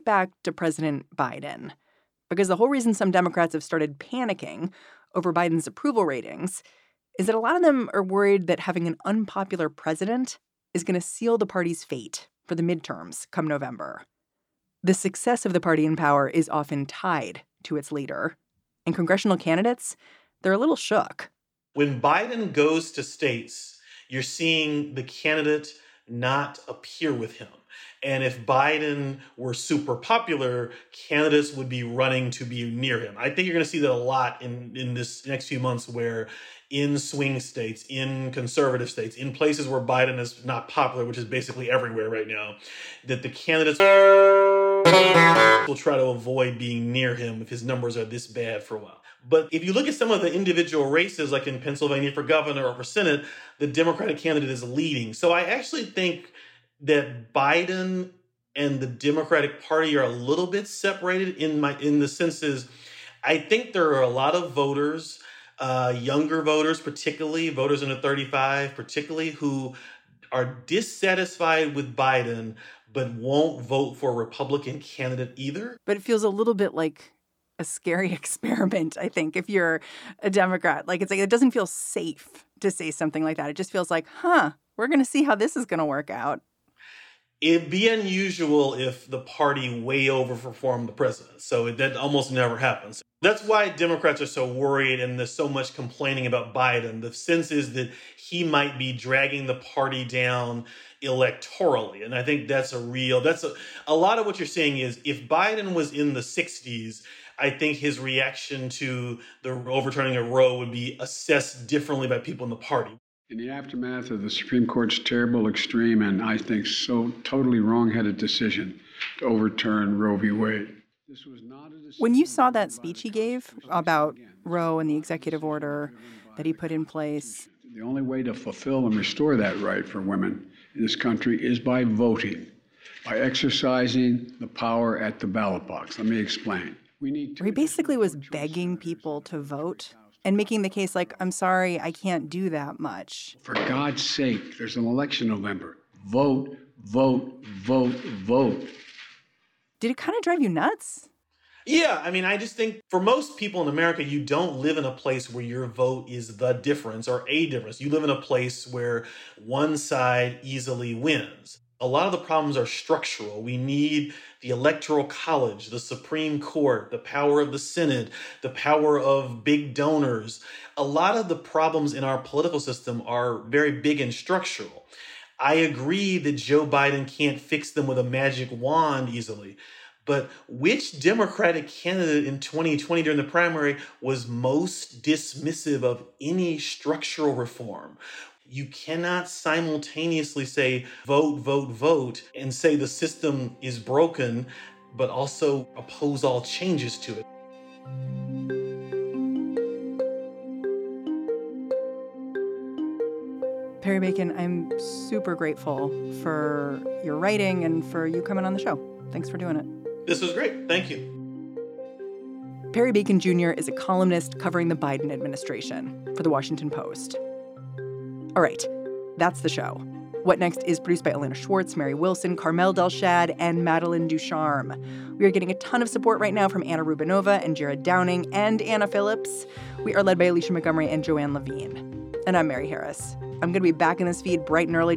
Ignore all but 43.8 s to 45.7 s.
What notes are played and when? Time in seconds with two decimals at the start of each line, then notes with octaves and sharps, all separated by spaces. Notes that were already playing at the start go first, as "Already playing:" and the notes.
Already playing: G3
44.85 E3
44.92 F#3
45.14 E3
45.35 A2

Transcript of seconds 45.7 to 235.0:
will try to avoid being near him if his numbers are this bad for a while. But if you look at some of the individual races, like in Pennsylvania for governor or for Senate, the Democratic candidate is leading. So I actually think that Biden and the Democratic Party are a little bit separated in my in the senses. I think there are a lot of voters, uh, younger voters, particularly voters under 35, particularly who are dissatisfied with Biden but won't vote for a Republican candidate either. But it feels a little bit like a scary experiment, I think, if you're a Democrat. Like it's like it doesn't feel safe to say something like that. It just feels like, huh, we're going to see how this is going to work out it'd be unusual if the party way overperformed the president. So that almost never happens. That's why Democrats are so worried and there's so much complaining about Biden. The sense is that he might be dragging the party down electorally. And I think that's a real, that's a, a lot of what you're saying is if Biden was in the 60s, I think his reaction to the overturning of Roe would be assessed differently by people in the party. In the aftermath of the Supreme Court's terrible, extreme, and I think so totally wrongheaded decision to overturn Roe v. Wade. When you saw that speech he gave about Roe and the executive order that he put in place, the only way to fulfill and restore that right for women in this country is by voting, by exercising the power at the ballot box. Let me explain. We need he basically was begging people to vote and making the case like, I'm sorry, I can't do that much. For God's sake, there's an election November. Vote, vote, vote, vote. Did it kind of drive you nuts? Yeah, I mean, I just think for most people in America, you don't live in a place where your vote is the difference or a difference. You live in a place where one side easily wins. A lot of the problems are structural. We need the Electoral College, the Supreme Court, the power of the Senate, the power of big donors. A lot of the problems in our political system are very big and structural. I agree that Joe Biden can't fix them with a magic wand easily. But which Democratic candidate in 2020 during the primary was most dismissive of any structural reform? You cannot simultaneously say vote, vote, vote and say the system is broken, but also oppose all changes to it. Perry Bacon, I'm super grateful for your writing and for you coming on the show. Thanks for doing it. This was great. Thank you. Perry Bacon Jr. is a columnist covering the Biden administration for the Washington Post. All right, that's the show. What Next is produced by Elena Schwartz, Mary Wilson, Carmel Delshad, and Madeline Ducharme. We are getting a ton of support right now from Anna Rubinova and Jared Downing and Anna Phillips. We are led by Alicia Montgomery and Joanne Levine. And I'm Mary Harris. I'm going to be back in this feed bright and early